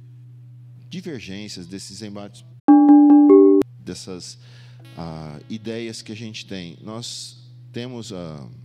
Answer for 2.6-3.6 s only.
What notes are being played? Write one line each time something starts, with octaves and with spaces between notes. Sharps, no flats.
D4
D4
D4
G4